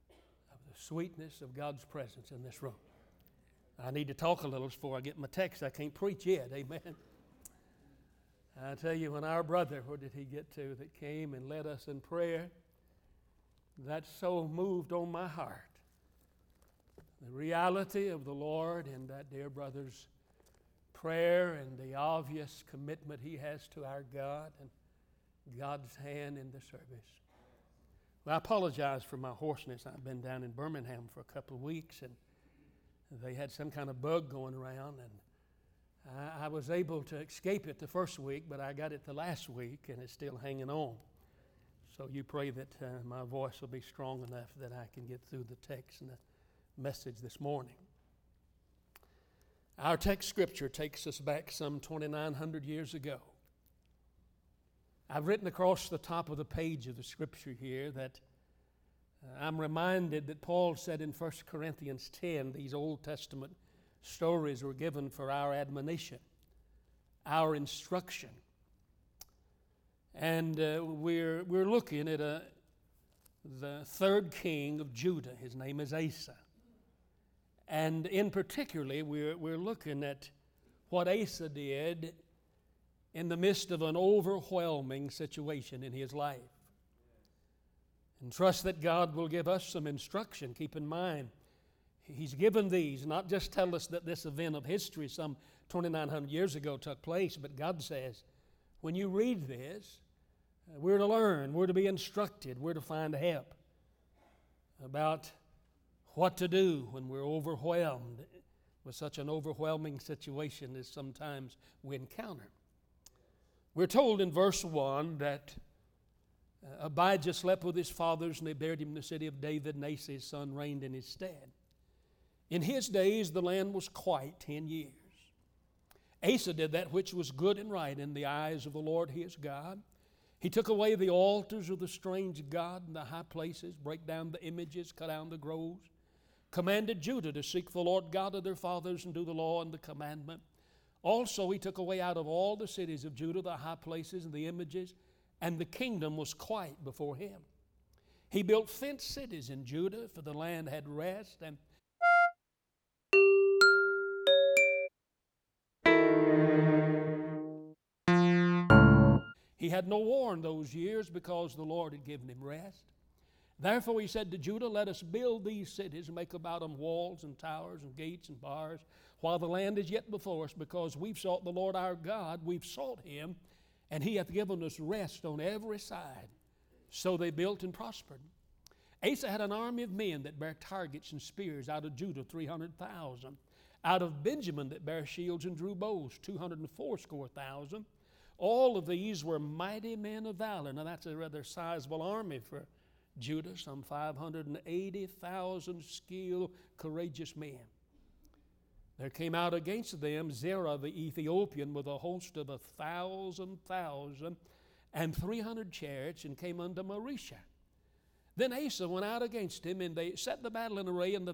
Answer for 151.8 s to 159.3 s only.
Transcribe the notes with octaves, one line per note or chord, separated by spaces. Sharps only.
F5
G4
F6
C#5
D7
D#3 E4 F#4 A4 A#4
F3
C#2 A2 F6